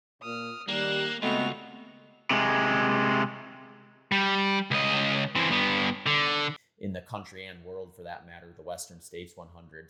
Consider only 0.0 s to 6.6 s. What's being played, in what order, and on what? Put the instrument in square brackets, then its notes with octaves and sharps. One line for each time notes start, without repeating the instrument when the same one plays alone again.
[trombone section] A#2 [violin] D#6 F6
[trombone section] D#3 G3 [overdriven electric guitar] A#3 [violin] F#6 E7
[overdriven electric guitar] C#2 [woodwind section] G#3 B3 C4 [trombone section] A3 [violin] F#4 F7
[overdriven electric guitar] C3 G#3
[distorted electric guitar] G3
C#2 D#5
E3 C4
G2 B3
D3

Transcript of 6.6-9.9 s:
in the country and world for that matter, the Western States 100.